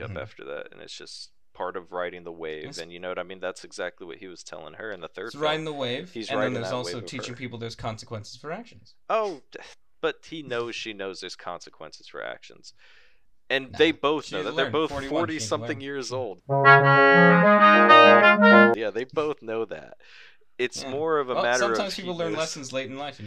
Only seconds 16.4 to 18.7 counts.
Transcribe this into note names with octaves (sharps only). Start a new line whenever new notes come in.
C#3
C#3 C#4
C#3 C#4
C#3
F3
G#3
G#3
G#3 D#4
A#2
A#2 D#4
G#3
G#3 F4
G#3
A#4
A#2 F4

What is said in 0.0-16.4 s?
up Mhm. after that, and it's just part of riding the wave. And you know what I mean? That's exactly what he was telling her in the third. it's film. riding the wave He's and then riding there's also teaching people there's consequences for actions Oh, but he knows she knows there's consequences for actions, and they both know that they're both 41, she forty something years old.